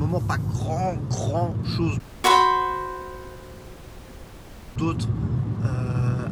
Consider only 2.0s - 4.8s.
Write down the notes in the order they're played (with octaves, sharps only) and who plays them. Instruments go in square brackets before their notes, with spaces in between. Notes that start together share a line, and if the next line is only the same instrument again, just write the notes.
[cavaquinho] F#4 C5 F#5 B5